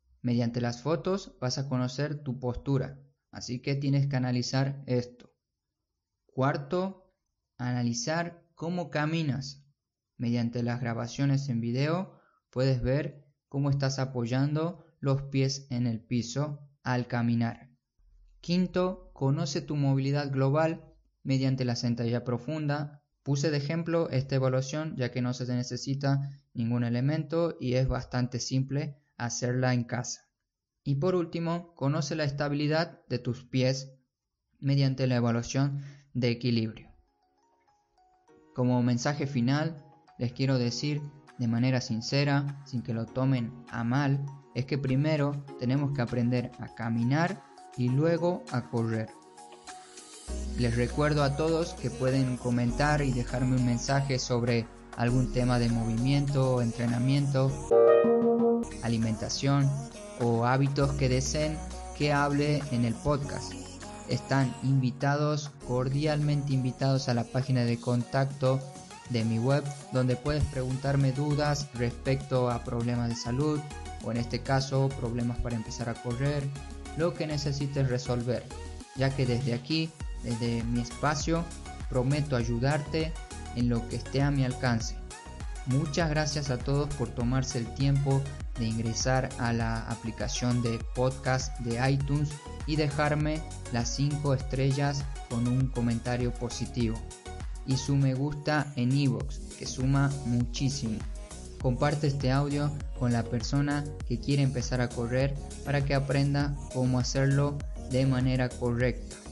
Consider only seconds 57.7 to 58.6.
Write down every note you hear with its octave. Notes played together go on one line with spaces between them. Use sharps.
A#2 G4
D#5
A#3
A#3
A#3